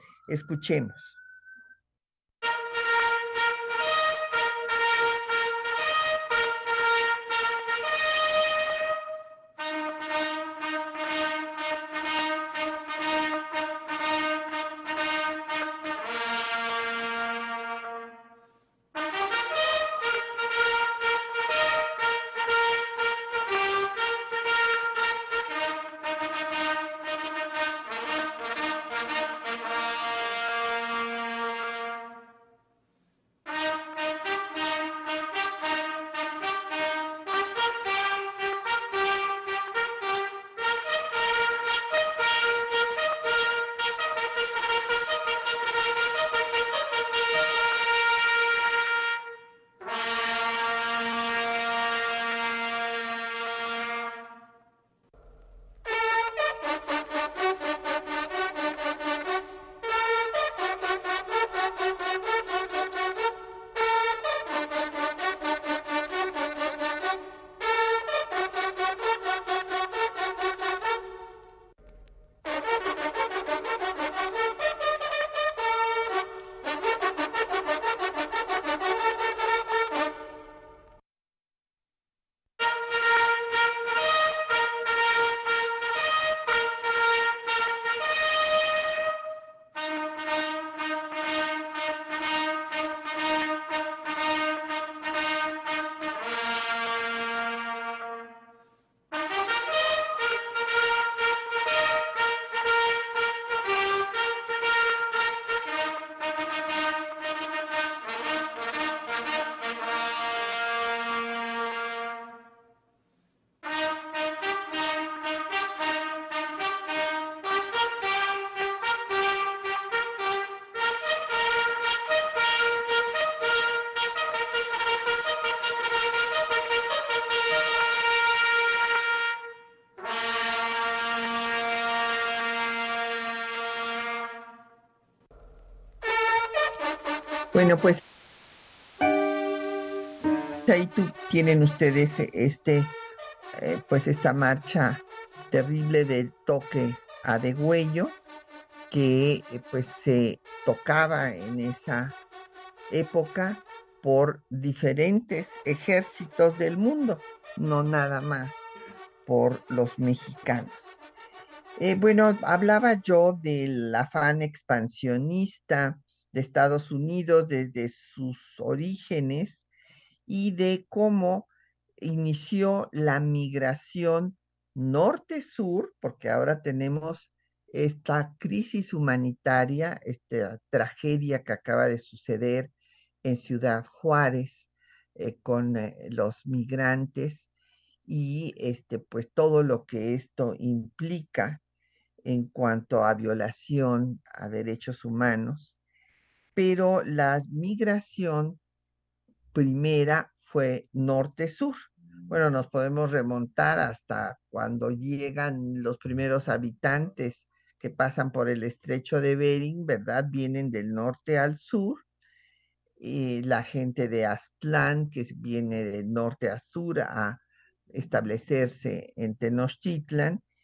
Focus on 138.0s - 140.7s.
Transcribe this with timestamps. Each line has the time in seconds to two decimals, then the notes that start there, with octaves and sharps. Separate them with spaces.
139.01 D4 G4 D#5 F#5 D7
140.24 D3 D#4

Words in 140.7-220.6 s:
ahí tienen ustedes este, eh, pues esta marcha terrible del toque a degüello que eh, pues se tocaba en esa época por diferentes ejércitos del mundo, no nada más por los mexicanos. Eh, bueno, hablaba yo del afán expansionista de Estados Unidos desde sus orígenes y de cómo inició la migración norte-sur, porque ahora tenemos esta crisis humanitaria, esta tragedia que acaba de suceder en Ciudad Juárez eh, con eh, los migrantes y este pues todo lo que esto implica en cuanto a violación a derechos humanos, pero la migración primera fue norte-sur. Bueno, nos podemos remontar hasta cuando llegan los primeros habitantes que pasan por el estrecho de Bering, ¿verdad? Vienen del norte al sur. Y la gente de Aztlán, que viene del norte a sur a establecerse en Tenochtitlan,